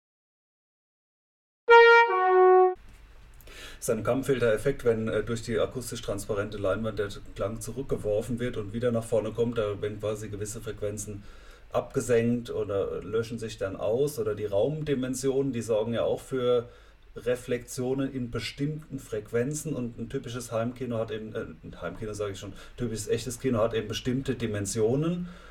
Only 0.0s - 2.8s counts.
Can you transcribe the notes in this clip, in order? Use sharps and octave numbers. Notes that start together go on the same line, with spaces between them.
A#4
F#4